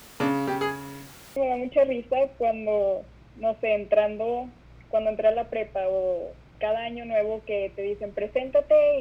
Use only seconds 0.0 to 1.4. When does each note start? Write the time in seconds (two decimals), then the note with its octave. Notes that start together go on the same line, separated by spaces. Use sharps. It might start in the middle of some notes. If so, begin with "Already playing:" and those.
0.20 C#3 D4
0.48 C#3 G4
0.61 G#4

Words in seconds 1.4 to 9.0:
me da mucha risa cuando no sé, entrando, cuando entré a la prepa o cada año nuevo que te dicen, preséntate